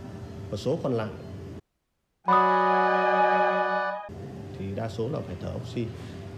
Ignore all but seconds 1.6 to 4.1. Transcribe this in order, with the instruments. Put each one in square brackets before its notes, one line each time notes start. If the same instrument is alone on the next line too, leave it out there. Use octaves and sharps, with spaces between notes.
[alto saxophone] F#3 [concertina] D5 F#5 [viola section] D#5 G#5 [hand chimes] B5 D#6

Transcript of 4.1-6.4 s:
thì đa số là phải thở oxy,